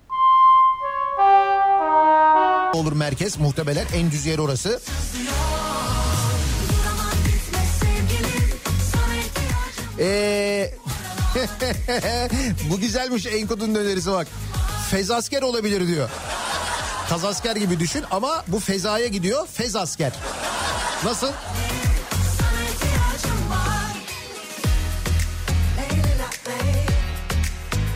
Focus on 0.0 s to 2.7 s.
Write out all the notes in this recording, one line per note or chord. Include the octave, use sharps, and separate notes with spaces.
C6
C#5
G4
D#4
F#4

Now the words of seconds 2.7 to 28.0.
olur merkez muhtemelen en düz yer orası. Duramam gitme sevgilim Sana ihtiyacım Ee, bu güzelmiş Enkod'un önerisi bak. Fezasker olabilir diyor. Kazasker gibi düşün ama bu fezaya gidiyor. Fezasker. Nasıl?